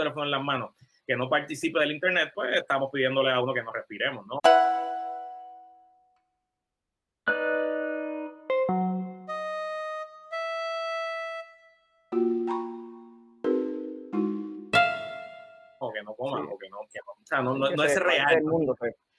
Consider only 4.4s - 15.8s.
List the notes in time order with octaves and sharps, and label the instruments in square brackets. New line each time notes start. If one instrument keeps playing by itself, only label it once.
[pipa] E4 B4 F#5
[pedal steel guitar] D#4 B4 D5 F#6
[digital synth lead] C5
F#3
[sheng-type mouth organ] D#5
E5
[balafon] A#3 F4 F#4
G5 A#5 B5 C#6
C4 D#4 F#4 G#4 A#4 B4
G#3 D#4 E4 F#4
[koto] E5 F5